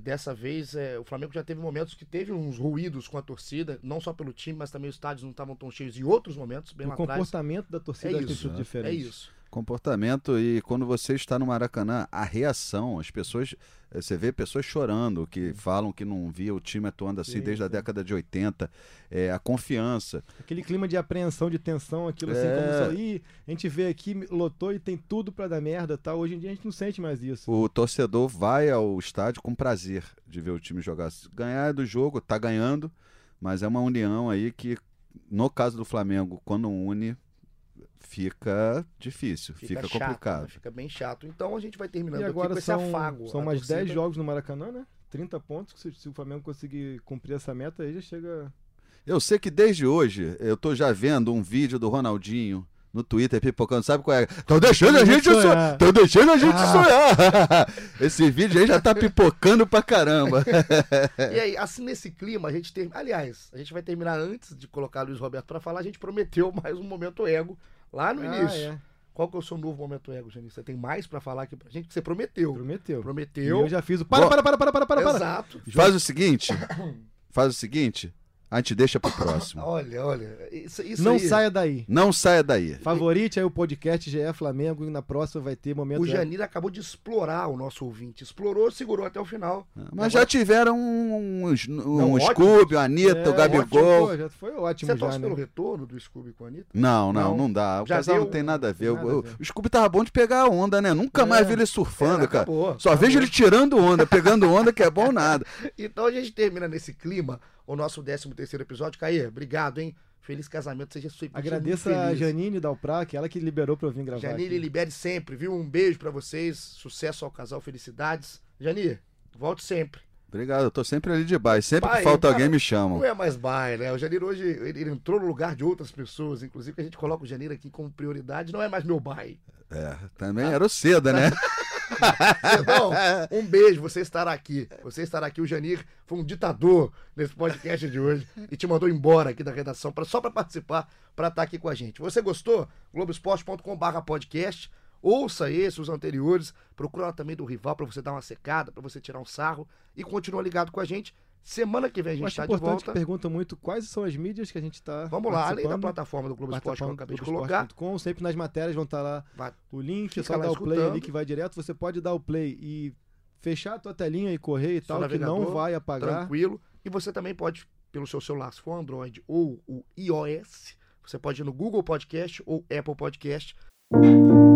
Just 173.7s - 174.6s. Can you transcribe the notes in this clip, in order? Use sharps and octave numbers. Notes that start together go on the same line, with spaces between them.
A#2 A#3 D4
A#2 A#3 D4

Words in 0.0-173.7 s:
Dessa vez, é, o Flamengo já teve momentos que teve uns ruídos com a torcida, não só pelo time, mas também os estádios não estavam tão cheios. E outros momentos, bem o lá atrás. comportamento da torcida É isso, sido É diferente. isso. Comportamento e quando você está no Maracanã, a reação, as pessoas, eh, você vê pessoas chorando que falam que não via o time atuando assim Sim, desde a década de 80, é, a confiança. Aquele clima de apreensão, de tensão, aquilo assim, É. como Ih, a gente vê aqui, lotou e tem tudo pra dar merda tal. Hoje em dia a gente não sente mais isso. O torcedor vai ao estádio com prazer de ver o time jogar. Ganhar é do jogo, tá ganhando, mas é uma união aí que, no caso do Flamengo, quando une, fica difícil, fica, chato, complicado. né? Fica bem chato. Então a gente vai terminando E aqui agora com esse são, afago. são mais torcida- 10 jogos no Maracanã, né? 30 pontos. Se, se o Flamengo conseguir cumprir essa meta, aí já chega. Eu sei que desde hoje eu tô já vendo um vídeo do Ronaldinho no Twitter pipocando, sabe qual é? Estão deixando a gente Sonhar. sonhar! Estão deixando a gente Ah. sonhar! Esse vídeo aí já tá pipocando pra caramba. E aí, assim, nesse clima, a gente tem. Aliás, a gente vai terminar antes de colocar Luiz Roberto pra falar. A gente prometeu mais um momento ego lá no Ah, início. é. Qual que é o seu novo momento ego, Janine? Você tem mais pra falar aqui pra gente? Que você prometeu. Prometeu. E Prometeu. eu já fiz o. Para, para, para, para, para, para, para. Exato. Faz o seguinte, faz o seguinte, a gente deixa pro próximo. Olha, olha. Isso, isso Não aí, saia daí. Não saia daí. Favorite aí o podcast GE Flamengo e na próxima vai ter momento. O. Janir acabou de explorar o nosso ouvinte. Explorou, segurou até o final. Mas já tiveram uns, um, Não, ótimo. Scooby, o Anitta, É, o Gabigol. Pô, já foi ótimo Você já, torce né? pelo retorno do Scooby com a Anitta? Não, não, Não. não, dá. O Já casal deu- não tem nada a ver. nada o, a ver. o Scooby tava bom de pegar a onda, né? Nunca mais vi ele surfando, É, cara. acabou, Só acabou. vejo ele tirando onda, pegando onda, que é bom nada. Então a gente termina nesse clima o nosso 13 terceiro episódio. Caê, obrigado, hein? Feliz casamento, seja sempre Agradeça muito a. Janine Dalprac, ela que liberou pra eu vir gravar. Janine, aqui. libere sempre, viu? Um beijo pra vocês, sucesso ao casal, felicidades. Janine, volte sempre. Obrigado, eu tô sempre ali de baixo. Sempre Pai, que falta cara, alguém, me chamam. Não é mais baile, né? O Janir hoje, ele, ele entrou no lugar de outras pessoas, inclusive que a gente coloca o Janir aqui como prioridade, não é mais meu bai. É, também era o Seda, né? Um beijo, você estará aqui. Você estará aqui. O Janir foi um ditador nesse podcast de hoje e te mandou embora aqui da redação pra, só para participar, para estar aqui com a gente. Você gostou? Globoesporte.com/barra podcast. Ouça esse, os anteriores. Procura lá também do rival para você dar uma secada, para você tirar um sarro e continua ligado com a gente. Semana que vem a gente está de importante que volta. pergunta muito quais são as mídias que a gente tá. Vamos lá, além da plataforma do Globo Esporte que eu acabei de colocar. sempre nas matérias vão estar lá Vai- o link, Fica só dar o play ali que vai direto. Você pode dar o play e fechar a tua telinha e correr e Seu tal, que não vai apagar. Tranquilo. E você também pode, pelo seu celular, se for Android ou o iOS, você pode ir no Google Podcast ou Apple Podcast.